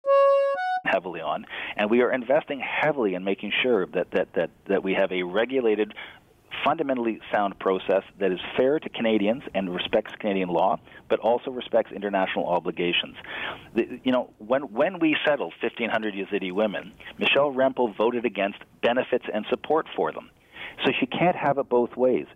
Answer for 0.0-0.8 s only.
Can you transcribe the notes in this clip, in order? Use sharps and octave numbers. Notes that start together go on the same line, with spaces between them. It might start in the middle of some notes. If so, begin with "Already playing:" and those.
C#5
F#5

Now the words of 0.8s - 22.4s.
heavily on. And we are investing heavily in making sure that, that, that, that we have a regulated fundamentally sound process that is fair to Canadians and respects Canadian law, but also respects international obligations. The, you know, when when we settled 1,500 Yazidi women, Michelle Rempel voted against benefits and support for them. So she can't have it both ways.